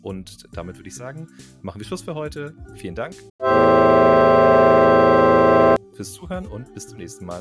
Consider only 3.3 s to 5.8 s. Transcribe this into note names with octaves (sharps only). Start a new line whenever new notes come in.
E2 A2 G4 C5 E5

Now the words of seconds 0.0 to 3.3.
Und damit würde ich sagen, machen wir Schluss für heute. Vielen Dank